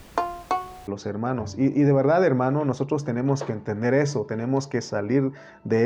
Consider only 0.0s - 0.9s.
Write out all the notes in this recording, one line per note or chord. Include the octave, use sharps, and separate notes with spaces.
F4
F#4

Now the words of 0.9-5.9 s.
los hermanos. Y, de verdad, hermano, nosotros tenemos que entender eso, tenemos que salir de,